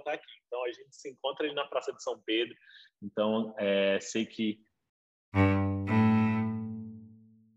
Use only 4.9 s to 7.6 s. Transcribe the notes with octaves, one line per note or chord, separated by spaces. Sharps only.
G2
A2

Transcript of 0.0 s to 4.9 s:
está aqui. Então a gente se encontra ali na Praça de São Pedro. Então é, sei que